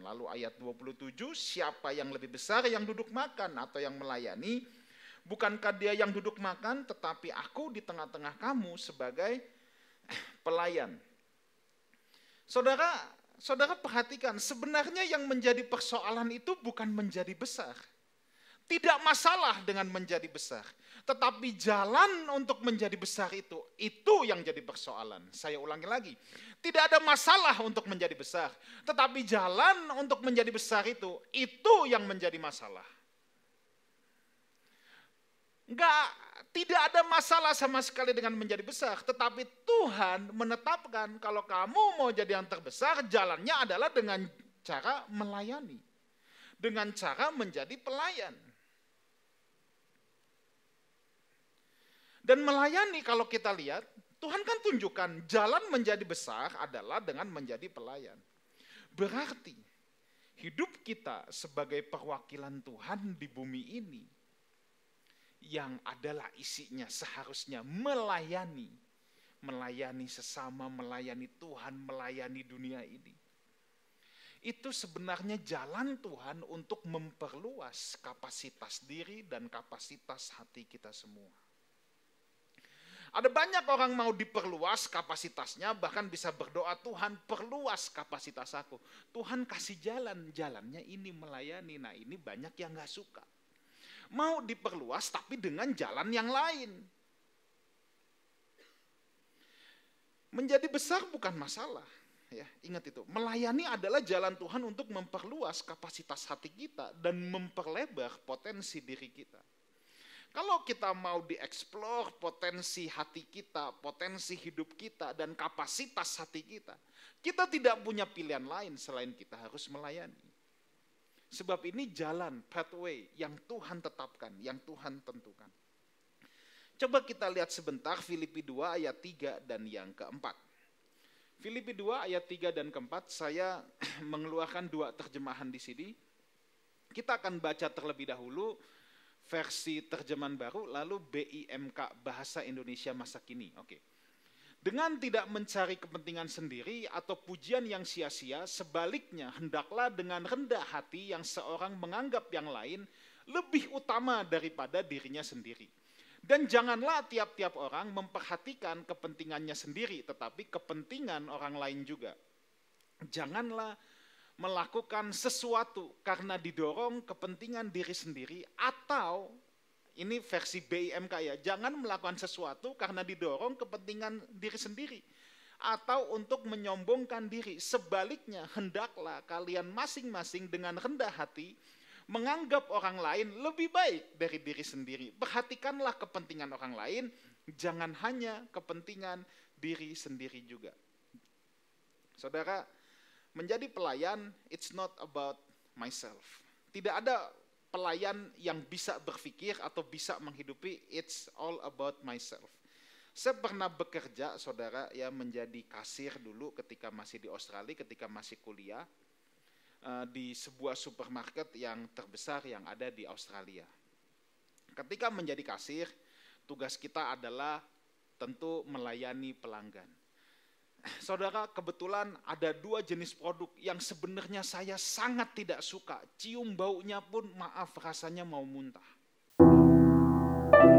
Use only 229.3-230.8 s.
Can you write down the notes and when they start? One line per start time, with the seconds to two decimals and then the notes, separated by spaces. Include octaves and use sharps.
229.40 E2 C3 E3
230.53 D5
230.60 C3 E3 E5